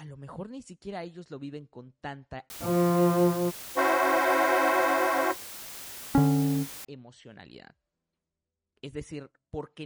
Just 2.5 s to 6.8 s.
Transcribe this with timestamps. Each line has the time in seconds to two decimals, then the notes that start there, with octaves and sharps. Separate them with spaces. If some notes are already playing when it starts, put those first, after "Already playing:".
2.63 F3
3.76 C#4 E4 F#4 C5
6.15 D3 C#4